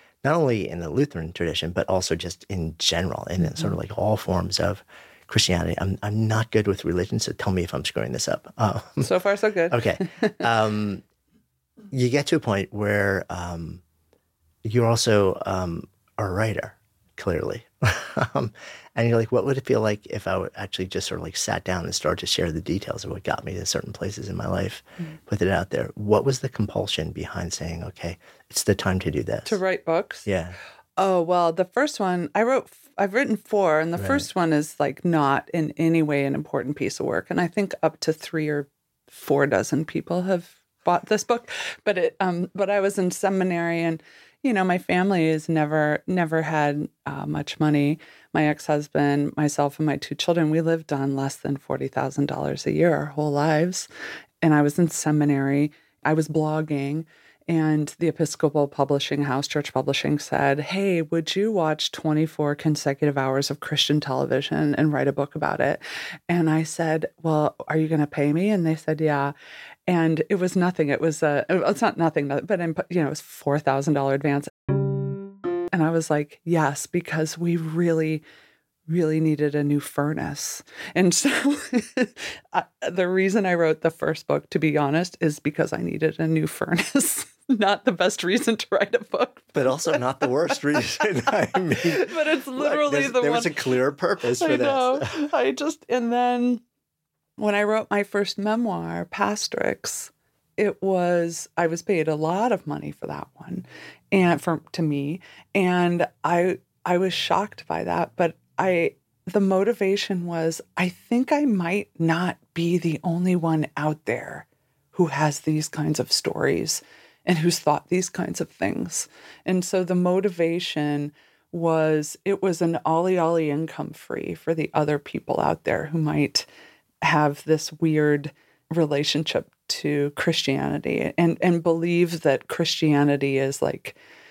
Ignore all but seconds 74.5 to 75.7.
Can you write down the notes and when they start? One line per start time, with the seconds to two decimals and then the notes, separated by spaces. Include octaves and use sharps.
74.69 C#3 G3
75.44 F3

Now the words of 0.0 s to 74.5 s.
not only in the Lutheran tradition, but also just in general, in sort of like all forms of Christianity. I'm I'm not good with religion, so tell me if I'm screwing this up. Uh, So far so good. Okay. Um, you get to a point where um, you're also um, a writer, clearly. um, and you're like, what would it feel like if I would actually just sort of like sat down and started to share the details of what got me to certain places in my life, put it out there? What was the compulsion behind saying, okay, it's the time to do this? To write books. Yeah. Oh, well, the first one I wrote, I've written four, and the first one is like not in any way an important piece of work. And I think up to three or four dozen people have bought this book. But it, um, but I was in seminary and, you know, my family has never, never had uh, much money. My ex husband, myself, and my two children, we lived on less than $40,000 a year our whole lives. And I was in seminary, I was blogging. And the Episcopal Publishing House, Church Publishing, said, Hey, would you watch 24 consecutive hours of Christian television and write a book about it? And I said, Well, are you going to pay me? And they said, Yeah. And it was nothing. It was a, it's not nothing, but in, you know, it was $4,000 advance.